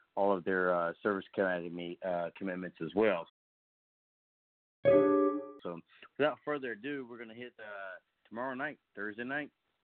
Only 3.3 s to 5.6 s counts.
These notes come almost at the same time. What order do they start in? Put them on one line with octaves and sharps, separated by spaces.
C#5 G#4 G4 D4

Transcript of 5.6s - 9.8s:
So, without further ado, we're going to hit uh, tomorrow night, Thursday night,